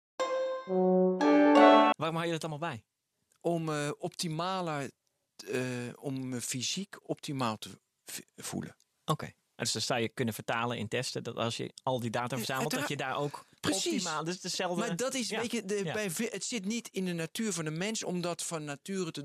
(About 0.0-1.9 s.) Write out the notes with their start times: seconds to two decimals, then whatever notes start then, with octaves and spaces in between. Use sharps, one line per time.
0.20 C5
0.68 F#3
1.21 D4 G4 A4 G#5
1.55 A3 C#5 E5 F#5